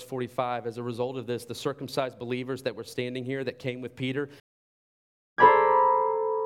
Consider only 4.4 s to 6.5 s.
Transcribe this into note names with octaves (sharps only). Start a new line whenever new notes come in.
A4 C5 A#5 B5 D6 G#6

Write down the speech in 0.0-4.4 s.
45. As a result of this, the circumcised believers that were standing here that came with Peter